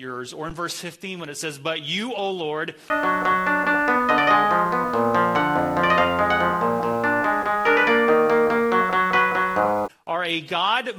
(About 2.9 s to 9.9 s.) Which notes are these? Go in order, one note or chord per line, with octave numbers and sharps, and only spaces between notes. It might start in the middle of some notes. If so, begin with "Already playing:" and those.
Already playing: D4 D#5
F#3
F#3
D4
D4
B3
D3 D#5
D5
G#3 D#5
F3
B3
A#2
F3
D3 F#5
F2
F3
D5
D#5
F2 F5
G#3
F#5
F3
A#2
A#2
D4
G#3
G#3
D4 A#4
B4
A#3 D5
D#3
A#3
A#3
F#3
F#3
F#3 B4
F#3
G#2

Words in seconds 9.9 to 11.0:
are a God